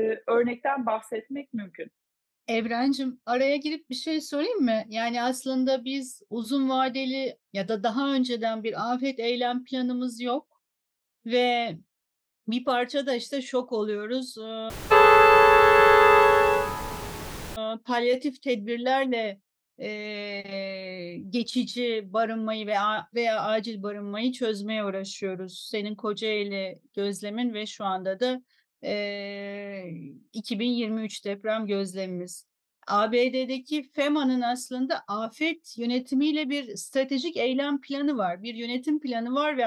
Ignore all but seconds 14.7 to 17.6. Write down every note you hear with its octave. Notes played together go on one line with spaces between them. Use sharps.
G#4 A4 B4 C#5